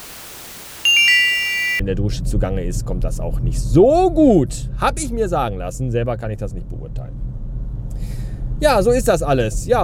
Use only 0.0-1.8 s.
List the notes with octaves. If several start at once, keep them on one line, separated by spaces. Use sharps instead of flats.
F7
D7
B6